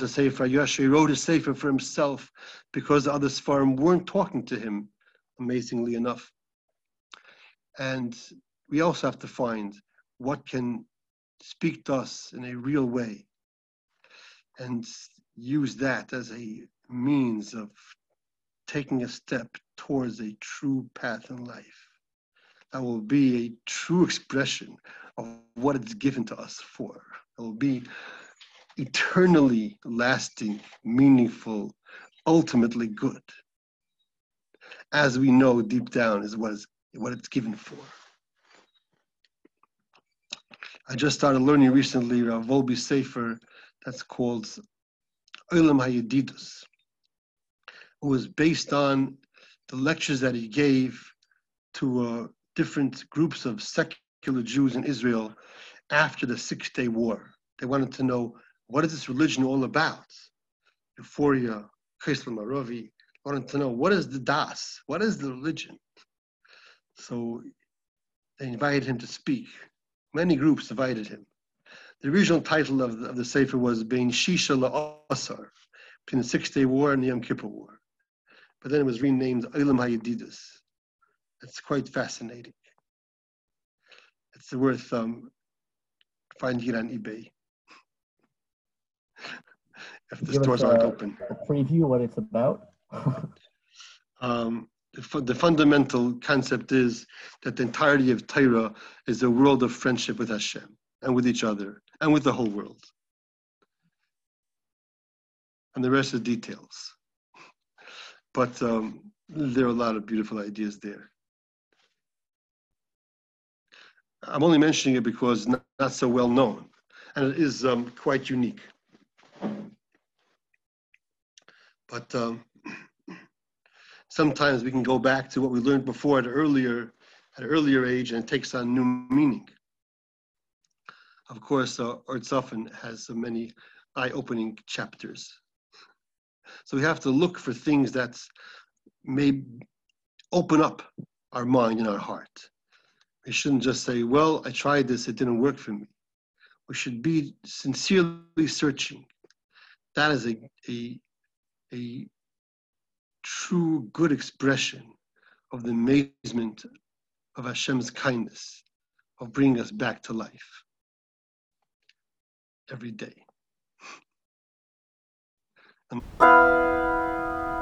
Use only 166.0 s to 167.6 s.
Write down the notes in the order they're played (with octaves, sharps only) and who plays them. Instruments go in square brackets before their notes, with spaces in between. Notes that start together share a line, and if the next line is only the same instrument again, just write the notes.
[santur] B3 E4 B4 F5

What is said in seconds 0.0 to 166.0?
to Sefer Yosh, he wrote a Sefer for himself because the other Sefarim weren't talking to him amazingly enough. And we also have to find what can speak to us in a real way and use that as a means of taking a step towards a true path in life that will be a true expression of what it's given to us for. It will be eternally lasting, meaningful, ultimately good. As we know deep down is what, is, what it's given for. I just started learning recently Rav Wolbe Sefer that's called Olam Hayedidus. It was based on the lectures that he gave to uh, different groups of secular Jews in Israel after the Six Day War. They wanted to know what is this religion all about? Euphoria, Kaisel Maravi wanted to know what is the Das? What is the religion? So they invited him to speak. Many groups invited him. The original title of the, of the Sefer was Bein Shisha La'asar, between the Six Day War and the Yom Kippur War. But then it was renamed Olam HaYedidus. It's quite fascinating. It's worth um, finding it on eBay. if the stores aren't open. A preview what it's about. um, the, the, fundamental concept is that the entirety of Torah is a world of friendship with Hashem and with each other and with the whole world. And the rest is details. But um, there are a lot of beautiful ideas there. I'm only mentioning it because not, not so well known, and it is um, quite unique. But um, sometimes we can go back to what we learned before at earlier at an earlier age, and it takes on new meaning. Of course, uh, has so many eye-opening chapters. So we have to look for things that may open up our mind and our heart. We shouldn't just say, well, I tried this, it didn't work for me. We should be sincerely searching. That is a, a, a true good expression of the amazement of Hashem's kindness, of bringing us back to life every day and